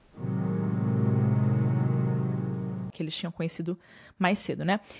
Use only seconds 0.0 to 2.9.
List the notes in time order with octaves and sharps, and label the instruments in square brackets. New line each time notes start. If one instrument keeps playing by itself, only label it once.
[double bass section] A2 C3 D#3 F#3 G#3